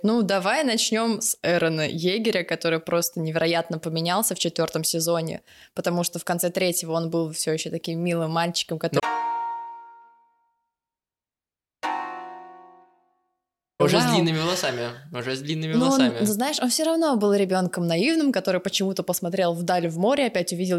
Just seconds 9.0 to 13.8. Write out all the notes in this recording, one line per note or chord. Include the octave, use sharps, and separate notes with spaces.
A#3 D#4 F#4 A#4
F3 C4 D#4 F#4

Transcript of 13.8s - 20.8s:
Но уже с длинными волосами. Уже с длинными Но он, волосами. знаешь, он все равно был ребенком наивным, который почему-то посмотрел вдаль в море, опять увидел